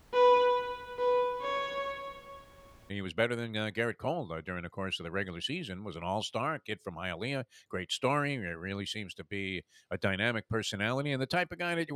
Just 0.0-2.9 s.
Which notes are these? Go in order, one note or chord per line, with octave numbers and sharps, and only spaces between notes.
B4
B4
C#5